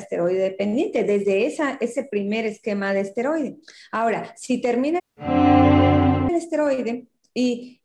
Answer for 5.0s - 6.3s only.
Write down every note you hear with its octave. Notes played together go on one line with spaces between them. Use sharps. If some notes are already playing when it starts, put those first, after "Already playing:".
F#2 D3 C4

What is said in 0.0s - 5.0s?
esteroide dependiente desde esa, ese primer esquema de esteroide. Ahora, si termina